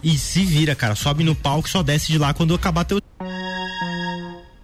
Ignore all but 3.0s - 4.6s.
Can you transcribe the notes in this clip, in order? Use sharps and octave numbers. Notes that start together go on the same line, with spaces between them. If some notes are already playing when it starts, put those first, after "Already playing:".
F#3 A#5 G#6
F3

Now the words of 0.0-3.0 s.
E se vira, cara, sobe no palco e só desce de lá quando acabar teu